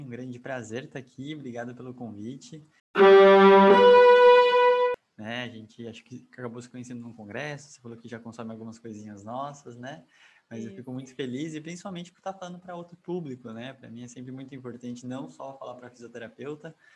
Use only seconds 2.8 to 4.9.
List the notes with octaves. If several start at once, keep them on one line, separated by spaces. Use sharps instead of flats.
G3
B4